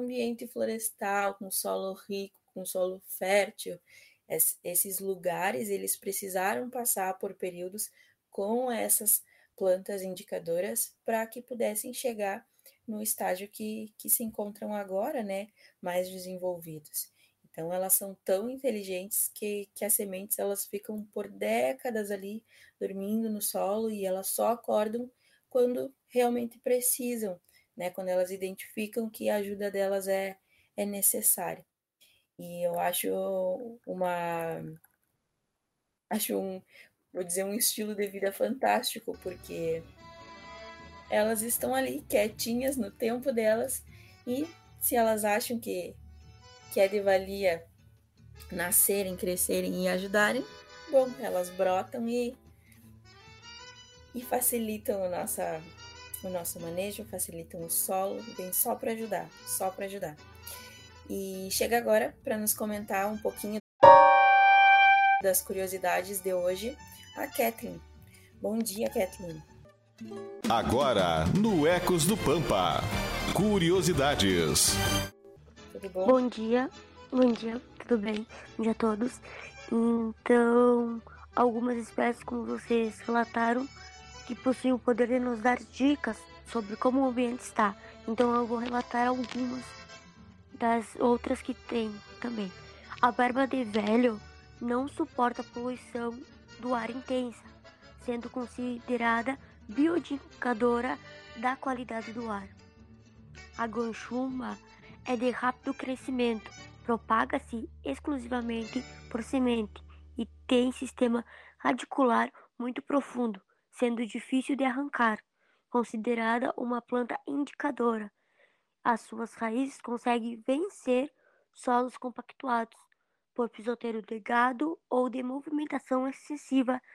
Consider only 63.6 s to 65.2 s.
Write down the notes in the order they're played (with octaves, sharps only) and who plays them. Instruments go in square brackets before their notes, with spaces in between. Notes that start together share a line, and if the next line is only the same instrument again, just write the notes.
[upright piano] C#5 D5 A#5 [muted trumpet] G5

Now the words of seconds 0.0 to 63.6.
ambiente florestal, com solo rico, com solo fértil esses lugares eles precisaram passar por períodos com essas plantas indicadoras para que pudessem chegar no estágio que, que se encontram agora, né, mais desenvolvidos. Então elas são tão inteligentes que, que as sementes elas ficam por décadas ali dormindo no solo e elas só acordam quando realmente precisam, né, quando elas identificam que a ajuda delas é, é necessária. E eu acho uma. Acho um. Vou dizer, um estilo de vida fantástico, porque elas estão ali quietinhas no tempo delas e se elas acham que, que é de valia nascerem, crescerem e ajudarem, bom, elas brotam e, e facilitam a nossa, o nosso manejo, facilitam o solo, vem só para ajudar, só para ajudar. E chega agora para nos comentar um pouquinho